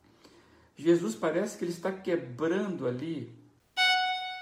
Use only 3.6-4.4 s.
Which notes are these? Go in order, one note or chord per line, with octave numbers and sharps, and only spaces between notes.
F#5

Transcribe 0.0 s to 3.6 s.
Jesus parece que ele está quebrando ali